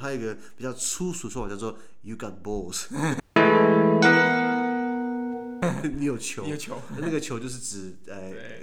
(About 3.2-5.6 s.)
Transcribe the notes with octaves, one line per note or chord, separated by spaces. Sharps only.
E3 G#3 A3 E4
B3 A#4 F#5